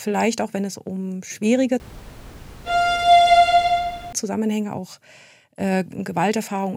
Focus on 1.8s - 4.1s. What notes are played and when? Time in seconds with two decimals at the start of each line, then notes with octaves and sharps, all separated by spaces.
2.68 F5